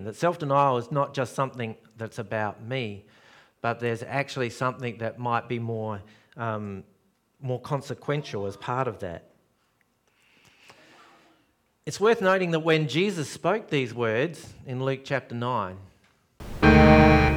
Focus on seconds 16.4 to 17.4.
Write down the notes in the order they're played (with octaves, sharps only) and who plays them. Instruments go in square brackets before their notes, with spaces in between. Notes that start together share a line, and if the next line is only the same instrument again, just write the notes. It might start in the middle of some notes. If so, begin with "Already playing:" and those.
[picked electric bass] D2 [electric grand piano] G#2 A3 G6 [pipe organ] B2 G5 G#5 [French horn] D#3